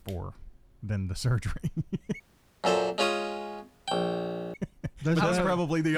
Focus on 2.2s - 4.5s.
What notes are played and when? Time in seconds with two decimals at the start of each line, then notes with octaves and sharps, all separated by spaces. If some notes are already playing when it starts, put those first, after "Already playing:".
2.64 F#2 A#2 A4 C5
2.98 G#3 C#4 F4 C#5 D#6
3.88 A#1 G5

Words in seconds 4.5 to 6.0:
That's that's about- probably the